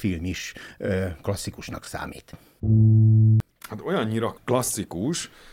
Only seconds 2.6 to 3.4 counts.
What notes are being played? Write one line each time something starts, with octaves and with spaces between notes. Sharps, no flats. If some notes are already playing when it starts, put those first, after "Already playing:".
A2